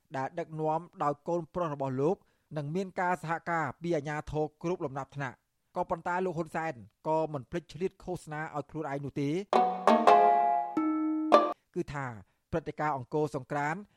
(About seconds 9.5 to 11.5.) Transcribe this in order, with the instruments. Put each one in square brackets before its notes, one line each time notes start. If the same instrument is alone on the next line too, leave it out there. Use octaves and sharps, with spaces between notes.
[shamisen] F#3 B3
A3 A#3 D#4
[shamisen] F3 G#3 C5 [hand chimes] F5 G#5
[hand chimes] D#4
[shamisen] F4 D5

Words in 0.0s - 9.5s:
ដែលដឹកនាំដោយកូនប្រុសរបស់លោកនិងមានការសហការពីអាជ្ញាធរគ្រប់លំដាប់ថ្នាក់ក៏ប៉ុន្តែលោកហ៊ុនសែនក៏មិនភ្លេចឆ្លៀតឃោសនាឲ្យខ្លួនឯងនោះទេ